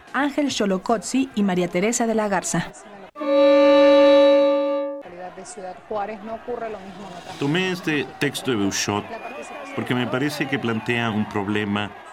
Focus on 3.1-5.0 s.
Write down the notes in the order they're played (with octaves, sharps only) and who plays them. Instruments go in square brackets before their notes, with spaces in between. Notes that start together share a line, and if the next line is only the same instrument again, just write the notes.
[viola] D4 C#5